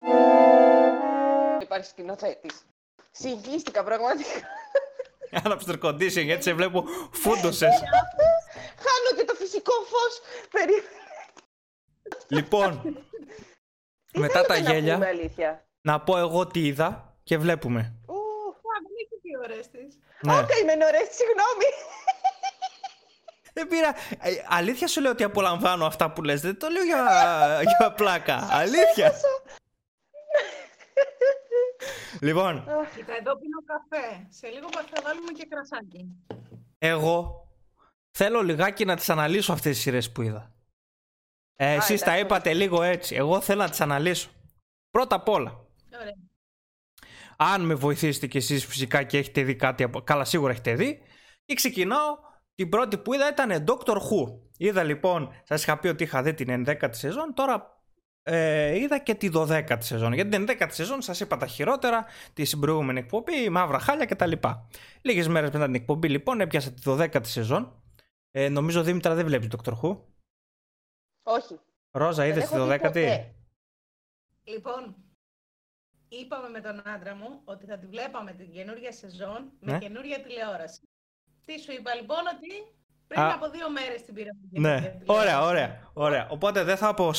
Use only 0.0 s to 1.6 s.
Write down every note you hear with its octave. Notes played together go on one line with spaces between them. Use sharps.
B3 C4 E4 F5 A5
C#4 D#4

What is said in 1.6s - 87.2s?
υπάρχει σκηνοθέτης. Συγχύστηκα πραγματικά. Άναψε το condition γιατί σε βλέπω φούντωσες. Χάνω και το φυσικό φως. Περίμενε. λοιπόν, Τι μετά τα θέλετε να γέλια, πούμε, αλήθεια; να πω εγώ τι είδα και βλέπουμε. Ου, Α, δεν έχει τι ωραίες της. Ναι. Ω, καημένο ρε, συγγνώμη. Δεν πήρα. Ε, αλήθεια σου λέω ότι απολαμβάνω αυτά που λες. Δεν το λέω για, για πλάκα. Αλήθεια. Λοιπόν, Κοίτα, εδώ πίνω καφέ. Σε λίγο θα βάλουμε και κρασάκι. εγώ θέλω λιγάκι να τις αναλύσω αυτές τις σειρές που είδα. Ε, εσείς τα εντάξει. είπατε λίγο έτσι. Εγώ θέλω να τις αναλύσω. Πρώτα απ' όλα, Ωραία. αν με βοηθήσετε κι εσείς φυσικά και έχετε δει κάτι από... Καλά σίγουρα έχετε δει. Και ξεκινάω. Την πρώτη που είδα ήταν Doctor Who. Είδα λοιπόν, σας είχα πει ότι είχα δει την 11η σεζόν. Τώρα ε, είδα και τη 12η σεζόν. Για την 11η σεζόν σας είπα τα χειρότερα, τη προηγούμενη εκπομπή, μαύρα χάλια κτλ. Λίγες μέρες μετά την εκπομπή λοιπόν έπιασα τη 12η σεζόν. Ε, νομίζω Δήμητρα δεν βλέπεις Doctor Who. Όχι. Ρόζα δεν είδες τη έχω δει 12η. ποτέ. Λοιπόν, είπαμε με τον άντρα μου ότι θα τη βλέπαμε την καινούργια σεζόν με Ναι. καινούργια τηλεόραση. Τι σου είπα λοιπόν ότι πριν Α. από δύο μέρες την πήραμε την Ναι, καινούργια τηλεόραση. ωραία, ωραία, ωραία. Οπότε δεν θα πω